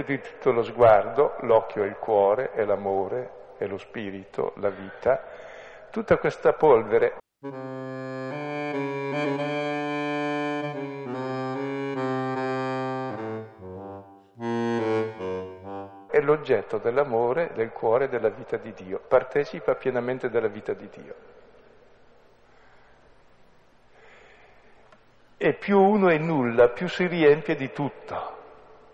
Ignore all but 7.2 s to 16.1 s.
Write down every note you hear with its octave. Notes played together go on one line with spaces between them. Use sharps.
C#3
C3
D3
C#3
D3
C#3
D3
D3
C#3
B2
C3
C#3
C3
C3
G#2
A2
F#2
G2
A#2
A2
F#2
G2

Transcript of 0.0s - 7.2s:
di tutto lo sguardo, l'occhio è il cuore, è l'amore, è lo spirito, la vita, Tutta questa polvere